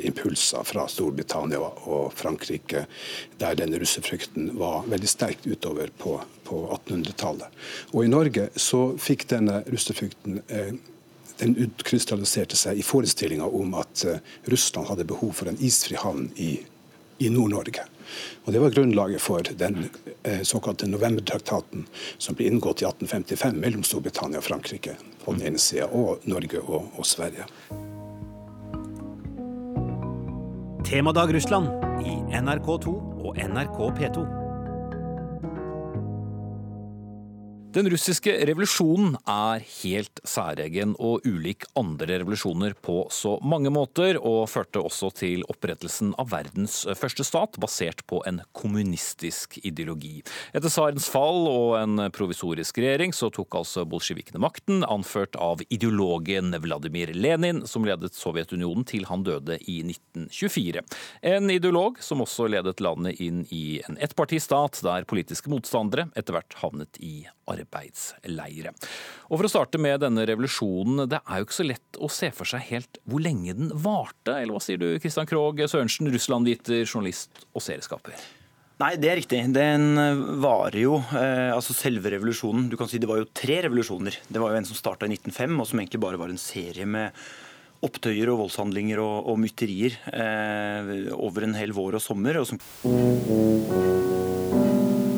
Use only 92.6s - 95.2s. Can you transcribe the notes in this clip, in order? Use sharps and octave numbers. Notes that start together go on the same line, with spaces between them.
D2 B2 D3 G3
A2
F#2 B2 F#3 B3 F#4
F#2
C#2 B2 G3 B3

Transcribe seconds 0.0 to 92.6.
impulser fra Storbritannia og Frankrike, der denne russefrykten var veldig sterkt utover på, på 1800-tallet. Og i Norge så fikk denne russefrykten eh, den utkrystalliserte seg i forestillinga om at eh, Russland hadde behov for en isfri havn i, i Nord-Norge. Og Det var grunnlaget for den eh, såkalte novembertraktaten som ble inngått i 1855 mellom Storbritannia og Frankrike på den ene sida, og Norge og, og Sverige. Temadag Russland i NRK2 og NRK P2. Den russiske revolusjonen er helt særegen og ulik andre revolusjoner på så mange måter, og førte også til opprettelsen av verdens første stat, basert på en kommunistisk ideologi. Etter tsarens fall og en provisorisk regjering så tok altså bolsjevikene makten, anført av ideologen Vladimir Lenin, som ledet Sovjetunionen til han døde i 1924. En ideolog som også ledet landet inn i en ettpartistat, der politiske motstandere etter hvert havnet i arbeidsleire. Og For å starte med denne revolusjonen, det er jo ikke så lett å se for seg helt hvor lenge den varte, eller hva sier du Christian Krogh Sørensen, Russland-viter, journalist og serieskaper? Nei, det er riktig. Den eh, varer jo eh, Altså selve revolusjonen. Du kan si det var jo tre revolusjoner. Det var jo en som starta i 1905, og som egentlig bare var en serie med opptøyer og voldshandlinger og, og mytterier eh, over en hel vår og sommer, og som